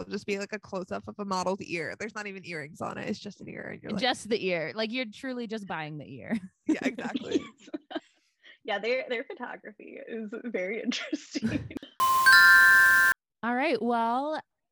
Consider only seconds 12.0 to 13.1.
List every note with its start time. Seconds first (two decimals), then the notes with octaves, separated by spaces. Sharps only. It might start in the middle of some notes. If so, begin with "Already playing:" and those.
Already playing: C6
12.26 G6
12.32 F6 A6